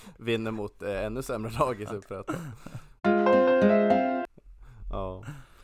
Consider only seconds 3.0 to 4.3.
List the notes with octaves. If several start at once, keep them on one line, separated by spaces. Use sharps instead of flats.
G#3 F4
C5
C4
C5
G#3
E5
C4 F5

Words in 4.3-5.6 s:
Ja.